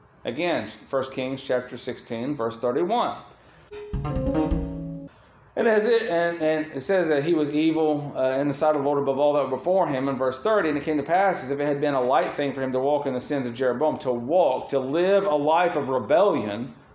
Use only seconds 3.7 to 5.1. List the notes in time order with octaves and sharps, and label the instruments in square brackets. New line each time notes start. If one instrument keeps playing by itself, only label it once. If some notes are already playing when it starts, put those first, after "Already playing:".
Already playing: [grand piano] G#4
[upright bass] C#3
D3
[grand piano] C4 C5
[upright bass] D3
[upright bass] D3 [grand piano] C#4 C#5
[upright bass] D#3
E3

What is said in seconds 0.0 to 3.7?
Again, 1 Kings chapter 16, verse 31.